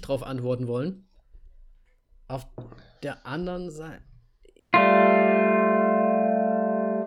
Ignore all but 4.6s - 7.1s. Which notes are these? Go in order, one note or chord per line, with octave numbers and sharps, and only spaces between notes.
G3 A3 F4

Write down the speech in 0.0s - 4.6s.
drauf antworten wollen. Auf der anderen Seite,